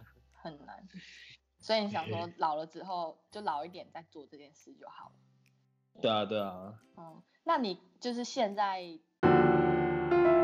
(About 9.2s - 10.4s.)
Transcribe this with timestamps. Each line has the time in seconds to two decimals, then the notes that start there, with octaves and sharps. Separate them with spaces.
9.23 D#2 D3 F3 F#4
10.11 F4
10.25 E4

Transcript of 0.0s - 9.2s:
很难。所以你想说 老了之后就老一点再做这件事就好了。对啊，对啊。嗯，那你就是现在